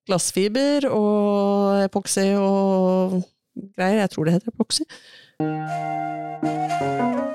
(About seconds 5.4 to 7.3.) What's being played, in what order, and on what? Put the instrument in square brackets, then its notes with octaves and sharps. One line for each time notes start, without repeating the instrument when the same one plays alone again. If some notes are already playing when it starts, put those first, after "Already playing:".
Already playing: [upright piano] D#3
[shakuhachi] F5
[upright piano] D#3 [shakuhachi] F5
[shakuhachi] F#5
F5
[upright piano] C#3
B3
[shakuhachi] C#5
[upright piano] C#4 [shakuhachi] D#5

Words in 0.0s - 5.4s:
Glassfiber og epoksy og greier. Jeg tror det heter epoksy.